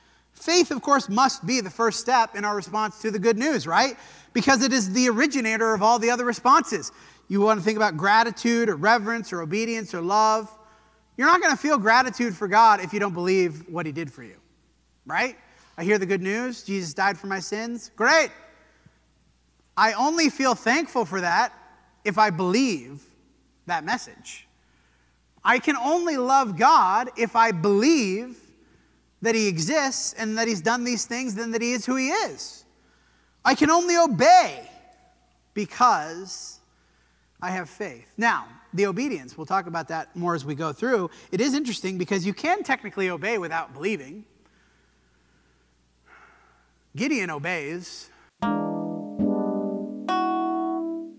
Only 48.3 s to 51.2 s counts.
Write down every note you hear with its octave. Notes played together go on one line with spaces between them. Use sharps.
E3 G#3 A#3 D4
G3 G#3 B3 D4
E4 F#4